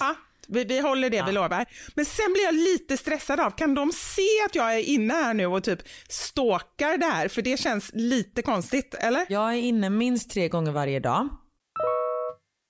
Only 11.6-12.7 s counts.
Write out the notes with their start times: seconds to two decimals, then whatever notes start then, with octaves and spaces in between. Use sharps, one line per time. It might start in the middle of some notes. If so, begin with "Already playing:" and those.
11.76 E6
11.80 D#5
11.83 B4
11.87 C#6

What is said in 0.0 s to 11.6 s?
lovat. Uh. Vi, vi håller det ja. vi lovar. Men sen blir jag lite stressad av, kan de se att jag är inne här nu och typ stalkar där? För det känns lite konstigt, eller? Jag är inne minst tre gånger varje dag.